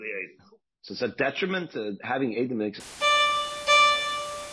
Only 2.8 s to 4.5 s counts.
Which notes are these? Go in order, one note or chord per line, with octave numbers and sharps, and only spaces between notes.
D5
D5